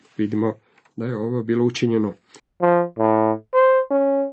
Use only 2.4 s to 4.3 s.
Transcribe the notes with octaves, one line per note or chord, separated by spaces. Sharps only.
F3
A2
C5
C#4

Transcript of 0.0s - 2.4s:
Vidimo da je ovo bilo učinjeno.